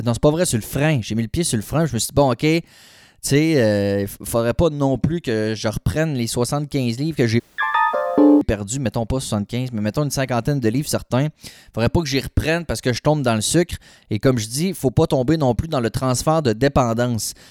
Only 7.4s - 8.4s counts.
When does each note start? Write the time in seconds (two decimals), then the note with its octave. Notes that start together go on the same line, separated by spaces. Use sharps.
7.58 A5 C6 D6 G#6 A6
7.74 A5 A#5 D#6 A6
7.93 C5 D5 F5
8.18 D4 G#4 A4 C5 C#5